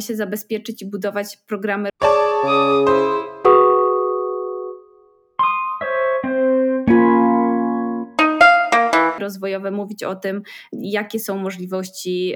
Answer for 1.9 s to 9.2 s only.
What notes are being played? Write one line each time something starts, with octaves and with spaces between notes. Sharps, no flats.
G#4 C#5 D5 A5 D6
C#3 D6 D#6
E4 C5
F#4 G#4 B4 F#5 C#6 D#6
C6 D#6
C5 C#5 E5
C4 C5
A#3 C#4 F4 G#5 B5
D#4
F5
A#3
E3